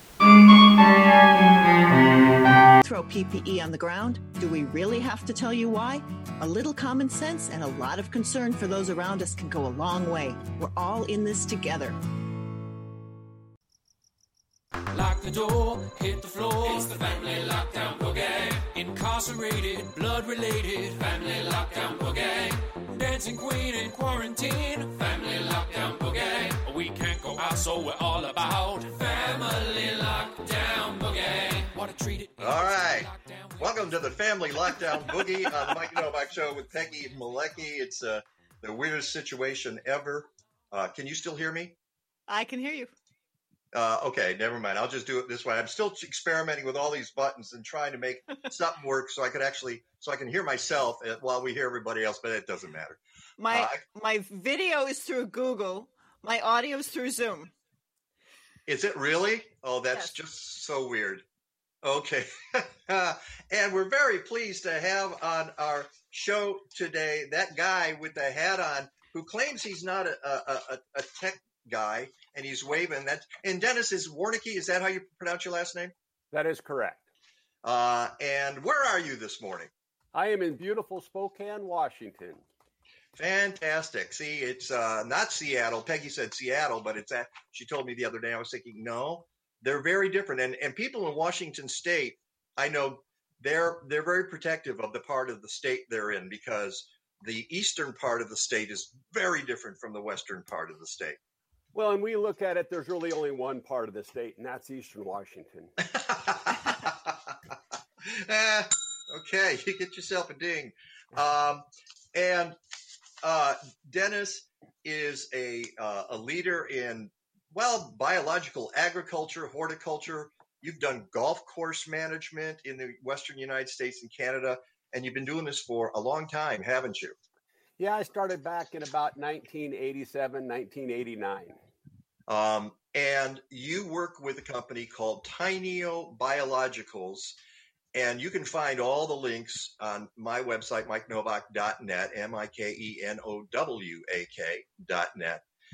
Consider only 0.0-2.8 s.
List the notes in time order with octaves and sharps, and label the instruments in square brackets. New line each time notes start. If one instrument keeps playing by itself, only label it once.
[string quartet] G#3 [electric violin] D6
[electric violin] C#6
[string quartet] G3 [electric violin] A5
[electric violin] G#5
[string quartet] F#3
F3
C3
[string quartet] C3 [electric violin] G5